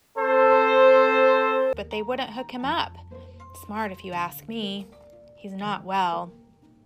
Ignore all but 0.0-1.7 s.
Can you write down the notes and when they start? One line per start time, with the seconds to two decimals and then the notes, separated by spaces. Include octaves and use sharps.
0.18 C4 A4 C5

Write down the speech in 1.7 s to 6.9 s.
but they wouldn't hook him up. Smart, if you ask me. He's not well.